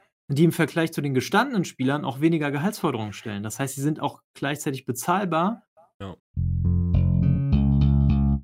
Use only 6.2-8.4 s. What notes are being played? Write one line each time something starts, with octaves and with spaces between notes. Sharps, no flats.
F1
F2
F1
C#3
C#2
C#2
C#2